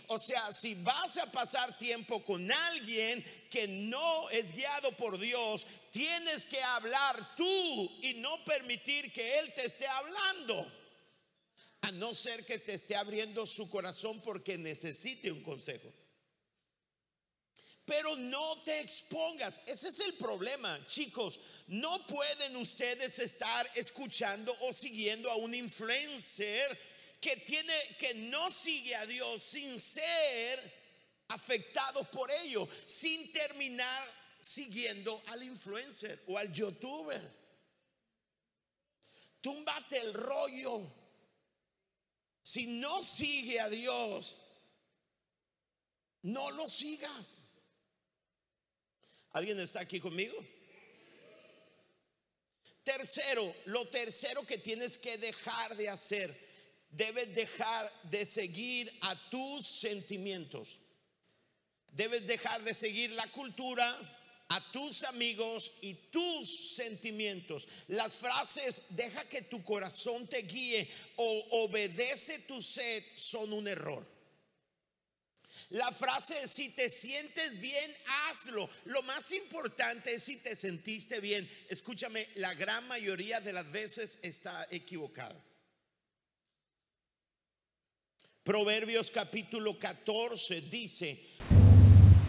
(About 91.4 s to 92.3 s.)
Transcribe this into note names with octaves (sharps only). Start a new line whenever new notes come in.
E1 D2 G2 B3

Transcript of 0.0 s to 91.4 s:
O sea, si vas a pasar tiempo con alguien que no es guiado por Dios, tienes que hablar tú y no permitir que Él te esté hablando. A no ser que te esté abriendo su corazón porque necesite un consejo pero no te expongas. Ese es el problema, chicos. No pueden ustedes estar escuchando o siguiendo a un influencer que tiene que no sigue a Dios sin ser afectados por ello, sin terminar siguiendo al influencer o al youtuber. Túmbate el rollo. Si no sigue a Dios, no lo sigas. ¿Alguien está aquí conmigo? Tercero, lo tercero que tienes que dejar de hacer, debes dejar de seguir a tus sentimientos. Debes dejar de seguir la cultura, a tus amigos y tus sentimientos. Las frases, deja que tu corazón te guíe o obedece tu sed, son un error. La frase si te sientes bien, hazlo. Lo más importante es si te sentiste bien. Escúchame, la gran mayoría de las veces está equivocado. Proverbios capítulo 14 dice,